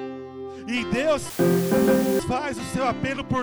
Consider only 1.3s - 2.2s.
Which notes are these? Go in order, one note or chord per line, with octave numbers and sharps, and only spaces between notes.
C3 F3
G3 C4
G3 C4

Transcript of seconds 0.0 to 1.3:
E Deus